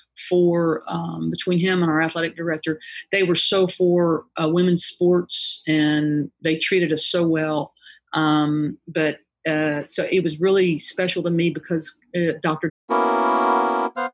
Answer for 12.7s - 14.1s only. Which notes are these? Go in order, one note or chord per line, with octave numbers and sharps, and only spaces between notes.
A#3 B3 C#4 E4 F#4 A#4
B3 C5 F5 F#5 C6 F6